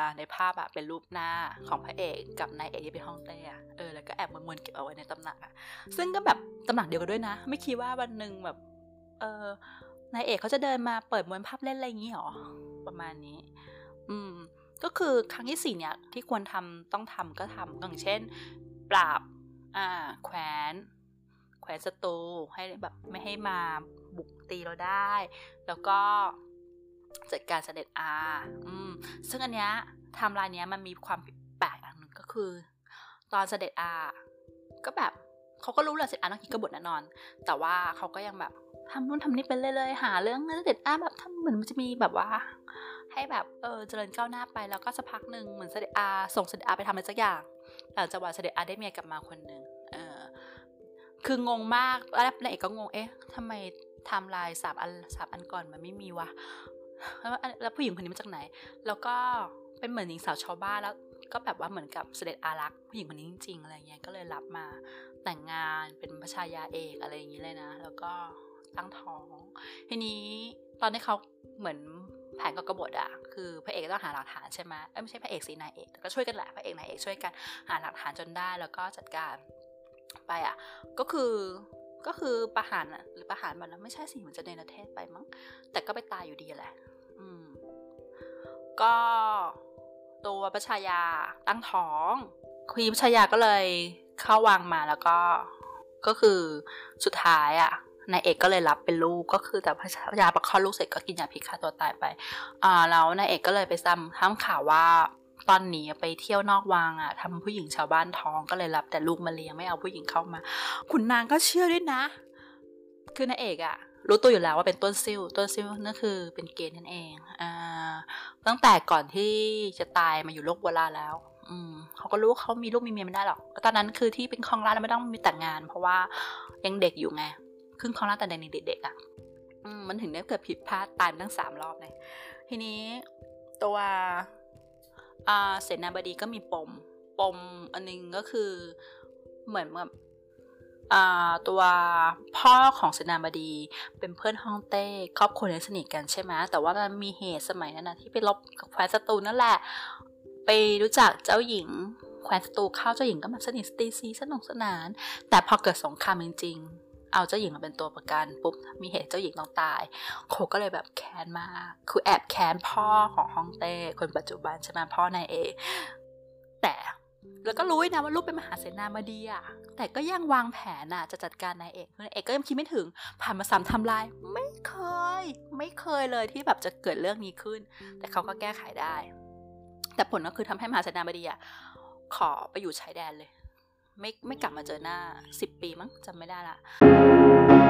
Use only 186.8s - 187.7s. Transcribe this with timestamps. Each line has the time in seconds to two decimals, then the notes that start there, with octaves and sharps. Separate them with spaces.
186.81 F2 C#3 G#3 C#4 F4
187.48 C#3 G#3 C#4 F4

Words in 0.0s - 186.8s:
ในภาพอะเป็นรูปหน้าของพระเอกกับนายเอกที่เป็นห้องเต้อะเออแล้วก็แอบมวนๆเก็บเอาไว้ในตำหนักอะซึ่งก็แบบตำหนักเดียวกันด้วยนะ ไม่คิดว่าวันหนึ่งแบบเออนายเอกเขาจะเดินมาเปิดมวนภาพเล่นอะไรอย่างงี้หรอประมาณนี้อืมก็คือครั้งที่สี่เนี่ยที่ควรทำต้องทำก็ทำอย่างเช่นปราบอ่าแขวนแขวนศัตรูให้แบบไม่ให้มาบุกตีเราได้แล้วก็จัดการเสด็จอาอืมซึ่งอันเนี้ยทำลายเนี้ยมันมีความแปลกอย่างหนึ่งก็คือตอนเสด็จอาก็แบบเขาก็รู้แหละเสด็จอาต้องคิดกบฏแน่นอนแต่ว่าเขาก็ยังแบบทำนู่นทำนี่ไปเรื่อยๆหาเรื่องเสด็จอาแบบทำเหมือนมันจะมีแบบว่าให้แบบเออเจริญก้าวหน้าไปแล้วก็สักพักหนึ่งเหมือนเสด็จอาส่งเสด็จอาไปทำอะไรสักอย่างหลังจากว่าเสด็จอาได้เมียกลับมาคนหนึ่งเออคืองงมากแล้วนายเอกก็งงเอ๊ะทำไมทำลายสามอันสามอันก่อนมันไม่มีวะแล้วแล้วผู้หญิงคนนี้มาจากไหนแล้วก็เป็นเหมือนหญิงสาวชาวบ้านแล้วก็แบบว่าเหมือนกับเสด็จอารักษ์ผู้หญิงคนนี้จริงๆอะไรเงี้ยก็เลยรับมาแต่งงานเป็นพระชายาเอกอะไรอย่างนี้เลยนะ แล้วก็ตั้งท้องทีนี้ตอนที่เขาเหมือนแผนก็กบฏอะคือพระเอกต้องหาหลักฐานใช่ไหมไม่ใช่พระเอกสินายเอกแต่ก็ช่วยกันแหละพระเอกนายเอกช่วยกันหาหลักฐานจนได้แล้วก็จัดการไปอะก็คือก็คือประหารหรือประหารมันแล้วไม่ใช่สิมันจะเนรเทศไปมั้งแต่ก็ไปตายอยู่ดีแหละอืมก็ตัวประชายาตั้งท้องคุยประชายาก็เลยเข้าวังมาแล้วก็ก็คือสุดท้ายอะ่ะนายเอกก็เลยรับเป็นลูกก็คือแต่พระยาประคลอดลูกเสร็จก็กินยาพิษฆ่าตัวตายไปอ่าแล้วนายเอกก็เลยไปซ้ำท้ำข่าวว่าตอนนี้ไปเที่ยวนอกวังอะทำผู้หญิงชาวบ้านท้องก็เลยรับแต่ลูกมาเลี้ยงไม่เอาผู้หญิงเข้ามาขุนนางก็เชื่อด้วยนะคือนายเอกอะรู้ตัวอยู่แล้วว่าเป็นต้นซิ่วต้นซิ่วนั่นคือเป็นเกณฑ์นั่นเองอ่าตั้งแต่ก่อนที่จะตายมาอยู่โลกโบราณแล้วอืมเขาก็รู้เขามีลูกมีเมียไม่ได้หรอกตอนนั้นคือที่เป็นคลองราชไม่ต้องมีแต่งงาน เพราะว่ายังเด็กอยู่ไงครึ่งคองราชแต่ในเด็กๆอะมันถึงได้เกิดผิดพลาดตายตั้งสามรอบเลยทีนี้ตัวเสนาบดีก็มีปมปมอันนึงก็คือเหมือนแบบตัวพ่อของเสนาบดีเป็นเพื่อนห้องเต้ครอบครัวสนิทกันใช่ไหมแต่ว่ามันมีเหตุสมัยนั้นนะที่ไปลบกับแคว้นศัตรูนั่นแหละไปรู้จักเจ้าหญิงแคว้นศัตรูเข้าเจ้าหญิงก็แบบสนิทสตีซีสนุกสนานแต่พอเกิดสงครามจริงๆเอาเจ้าหญิงมาเป็นตัวประกันปุ๊บมีเหตุเจ้าหญิงต้องตายโคก็เลยแบบแค้นมากคือแอบแค้นพ่อของฮ่องเต้คนปัจจุบันใช่ไหมพ่อนายเอแต่แล้วก็รู้นะว่าลูกเป็นมหาเสนาบดีอะแต่ก็ยังวางแผนอะจะจัดการนายเอกนายเอกก็ยังคิดไม่ถึงผ่านมาสามทำลาย ไม่เคยไม่เคยเลยที่แบบจะเกิดเรื่องนี้ขึ้นแต่เขาก็แก้ไขได้แต่ผลก็คือทำให้มหาเสนาบดีอะขอไปอยู่ชายแดนเลยไม่ไม่กลับมาเจอหน้าสิบปีมั้งจำไม่ได้ละ